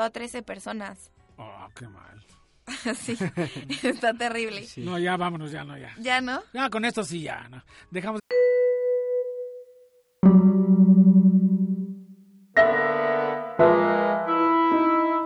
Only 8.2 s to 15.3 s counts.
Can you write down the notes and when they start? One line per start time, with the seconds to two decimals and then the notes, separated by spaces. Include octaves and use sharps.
8.31 B4
10.23 F#3 G3
12.57 D3 A#3 B3 E5 A#6
13.59 F3 G#3 A#3 B4 E5
14.27 E4
14.71 D#4